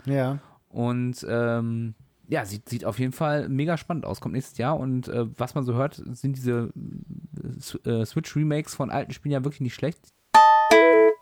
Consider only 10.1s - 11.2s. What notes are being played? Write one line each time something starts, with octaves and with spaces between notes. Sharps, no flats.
D#5 A5
E4 A4
B4
A4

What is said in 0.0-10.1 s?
Ja. Und ähm, ja, sieht, sieht auf jeden Fall mega spannend aus. Kommt nächstes Jahr und äh, was man so hört, sind diese äh, Switch-Remakes von alten Spielen ja wirklich nicht schlecht.